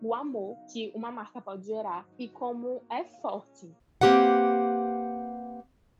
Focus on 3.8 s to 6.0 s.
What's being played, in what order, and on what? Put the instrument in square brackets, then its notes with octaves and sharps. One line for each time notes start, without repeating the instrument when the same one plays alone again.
[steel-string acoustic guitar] A#3 C4 G4 B4 F#5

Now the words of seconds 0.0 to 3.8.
o amor que uma marca pode gerar, e como é forte.